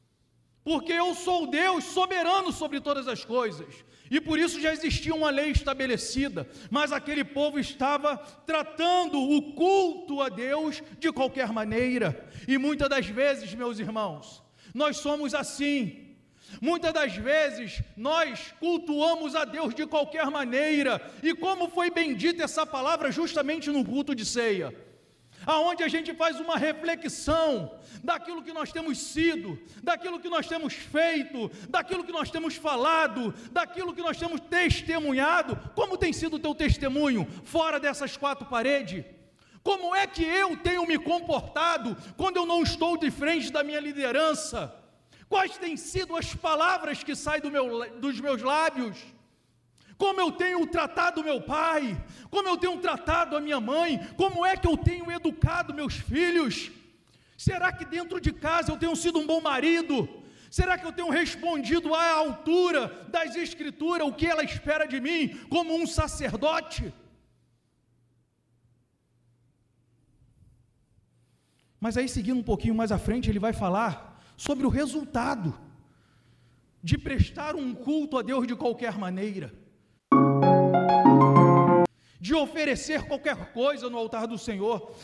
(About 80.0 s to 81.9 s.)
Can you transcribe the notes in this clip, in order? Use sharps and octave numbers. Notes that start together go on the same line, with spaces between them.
C#3 C#6
F#3 G#5
F#3 F5
G#5
C#3 A#5
C6
F3 C6
C6
F3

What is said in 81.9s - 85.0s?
de oferecer qualquer coisa no altar do Senhor.